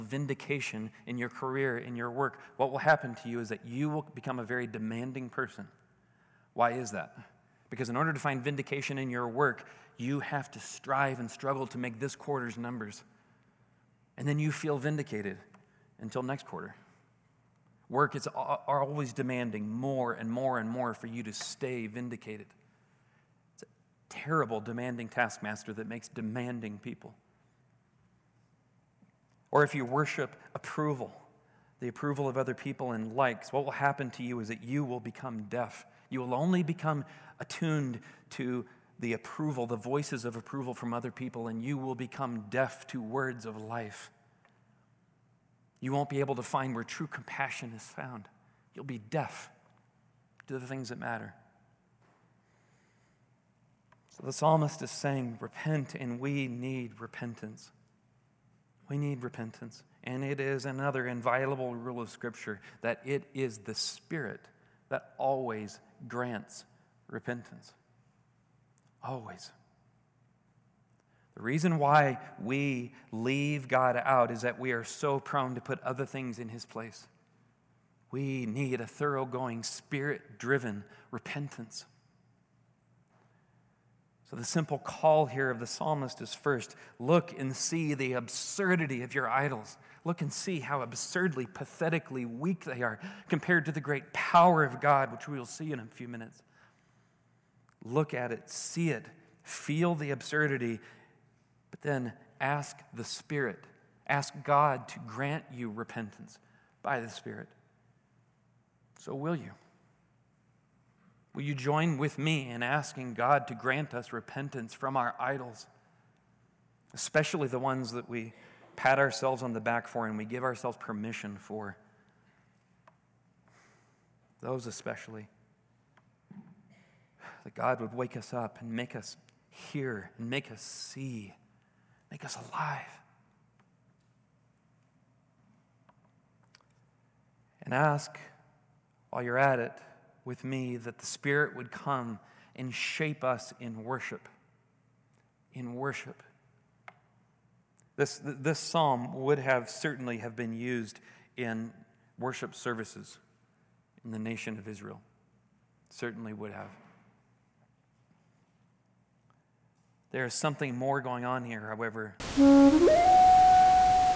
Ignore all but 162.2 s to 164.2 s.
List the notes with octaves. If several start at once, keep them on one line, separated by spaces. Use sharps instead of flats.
C#4
D#4
F4
D#5
F5
F#5